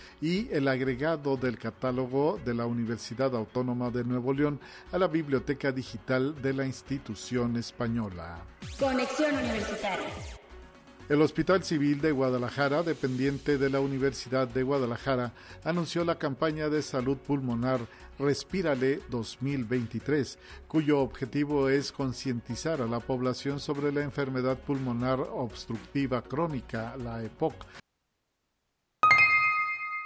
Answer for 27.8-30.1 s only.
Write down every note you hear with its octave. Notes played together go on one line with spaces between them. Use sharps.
D#6
C7
D#7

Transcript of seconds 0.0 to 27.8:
y el agregado del catálogo de la Universidad Autónoma de Nuevo León a la Biblioteca Digital de la institución española. Conexión Universitaria. El Hospital Civil de Guadalajara, dependiente de la Universidad de Guadalajara, anunció la campaña de salud pulmonar Respírale 2023, cuyo objetivo es concientizar a la población sobre la enfermedad pulmonar obstructiva crónica, la EPOC,